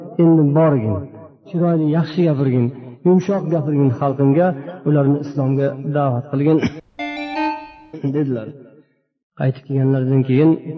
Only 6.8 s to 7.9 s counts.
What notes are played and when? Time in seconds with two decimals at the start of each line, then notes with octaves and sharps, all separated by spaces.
6.99 D4 F5
7.17 D4 G5
7.35 D#4 A5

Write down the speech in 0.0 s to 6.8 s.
endi borgin. Chiroyli yaxshi gapirgin yumshoq gapirgin xalqimga ularni islomga da'vat qilgin